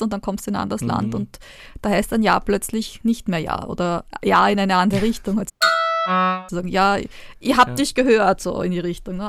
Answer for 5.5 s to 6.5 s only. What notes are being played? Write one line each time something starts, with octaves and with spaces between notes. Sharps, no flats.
E5 D#6 F6 F#6
F#3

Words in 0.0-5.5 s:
und dann kommst du in ein anderes mhm. Land und da heißt ein Ja plötzlich nicht mehr Ja oder Ja in eine andere Richtung, halt